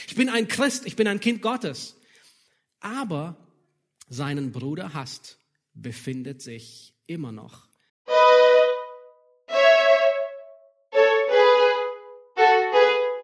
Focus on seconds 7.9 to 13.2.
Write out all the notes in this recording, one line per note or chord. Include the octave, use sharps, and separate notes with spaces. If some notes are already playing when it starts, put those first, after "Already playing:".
B4 D#5
C#5 E5
A4 C#5
G#4 B4
F#4 A4
G#4 B4